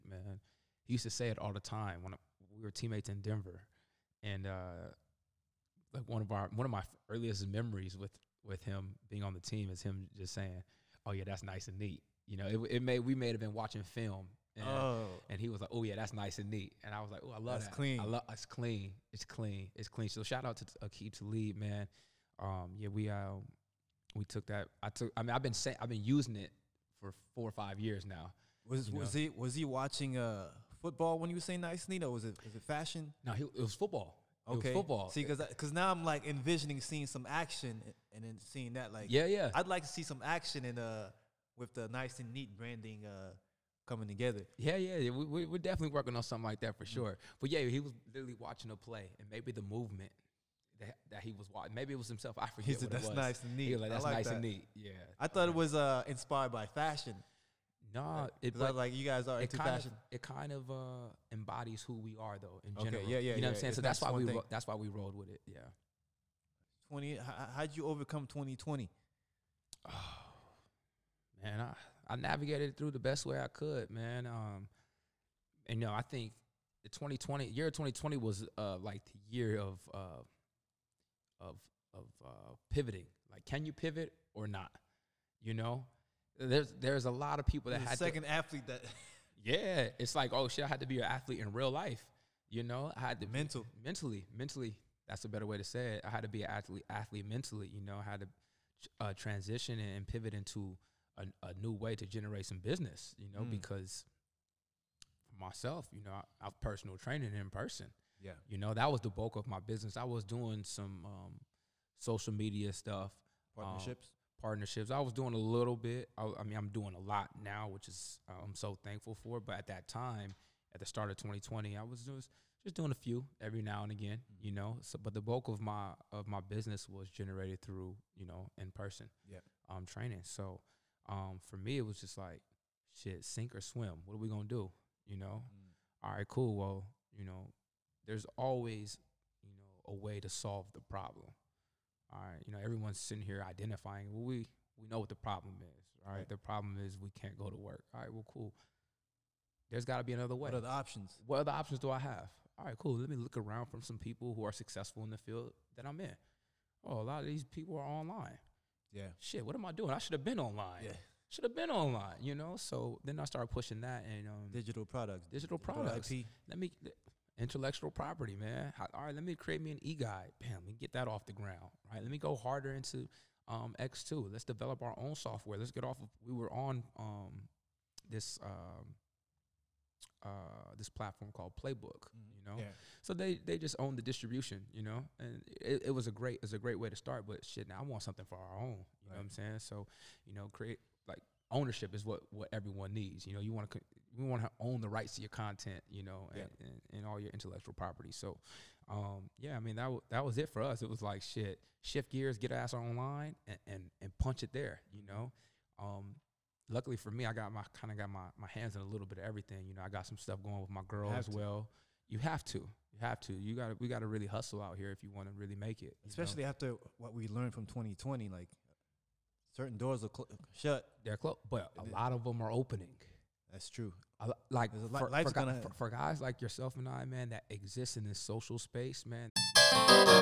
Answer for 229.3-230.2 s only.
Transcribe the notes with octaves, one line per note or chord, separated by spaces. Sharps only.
A5
C5 D5 E5 G#5 A5 C6
A3 C4
G3 B3 C4 D#4 E4
D#3 F#3 A#3 D4 F4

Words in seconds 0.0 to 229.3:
Man, he used to say it all the time when we were teammates in Denver, and uh, like one of our one of my earliest memories with with him being on the team is him just saying, "Oh yeah, that's nice and neat." You know, it, it may we may have been watching film. And, Oh, and he was like, "Oh yeah, that's nice and neat," and I was like, "Oh, I love That's that. clean. I love it's clean. It's clean. It's clean." So shout out to Akeem lead, man. Um, yeah, we uh, we took that. I took. I mean, I've been saying I've been using it for four or five years now. was was he was he watching uh football when you were saying Nice and Neat, or was it was it fashion? No, he, it was football. Okay, it was football. See, because because now I'm like envisioning seeing some action and then seeing that like yeah, yeah, I'd like to see some action in uh with the Nice and Neat branding uh coming together. yeah, yeah. yeah. We, we, we're definitely working on something like that for sure. But yeah, he was literally watching a play, and maybe the movement that, that he was watching, maybe it was himself. I forget. He said, what "That's nice and neat." He was like, "That's like nice that. and neat." Yeah. I thought it was uh inspired by fashion. No, it, Because but like you guys are it into kind fashion. of it kind of uh, embodies who we are though in Okay, general. yeah, yeah, You know what I'm saying? So that's why we ro- that's why we rolled with it. Yeah. Twenty. How, how'd you overcome 2020? Oh, man, I, I navigated through the best way I could, man. Um, and you know, I think the 2020 year 2020 was uh like the year of uh of of uh pivoting. Like, can you pivot or not? You know, there's there's a lot of people that The had second to, athlete that yeah. It's like, oh shit, I had to be an athlete in real life. You know, I had to Mental. mentally, mentally, that's a better way to say it. I had to be an athlete, athlete mentally. You know, I had to uh, transition and pivot into a, a, new way to generate some business. You know, Mm. because for myself, you know, I, I've personal training in person. Yeah. You know, that was the bulk of my business. I was doing some um, social media stuff, Partnerships. Partnerships. I was doing a little bit. I, I mean, I'm doing a lot now, which is uh, I'm so thankful for. But at that time, at the start of 2020, I was just just doing a few every now and again. You know, so but the bulk of my of my business was generated through you know in person yeah. um, training. So um, for me, it was just like shit, sink or swim. What are we gonna do? You know, all right, cool. Well, you know, there's always you know a way to solve the problem. All right, you know, everyone's sitting here identifying. Well, we we know what the problem is. All right, Right. the problem is we can't go to work. All right, well, cool. There's got to be another way. What are the options? What other options do I have? All right, cool. Let me look around from some people who are successful in the field that I'm in. Oh, a lot of these people are online. Yeah. Shit, what am I doing? I should have been online. Yeah. Should have been online, you know? So then I started pushing that and um, Digital products. digital products. IP. Let me, intellectual property, man. All right, let me create me an e guide. Bam, let me get that off the ground. Right, let me go harder into um, X2. Let's develop our own software. Let's get off of, we were on um, this. Um, uh, this platform called Playbook, you know, Yeah. so they they just own the distribution, you know, and it, it was a great it's a great way to start. But shit, now I want something for our own. You know what I'm saying? So, you know, create like ownership is what what everyone needs. You know, you want to we want to own the rights to your content, you know, and, and, and all your intellectual property. So, um, yeah, I mean that w- that was it for us. It was like shit, shift gears, get ass online, and and, and punch it there. You know. Um, luckily for me, I got my kind of got my, my hands in a little bit of everything. You know, I got some stuff going with my girl as well. You have to. You have to. You got to. We got to really hustle out here if you want to really make it. you know? Especially after what we learned from 2020, like certain doors are cl- shut. they're closed, but a lot of them are opening. That's true. Lo- Like There's a li- for, for, for, for guys like yourself and I, man, that exist in this social space, man.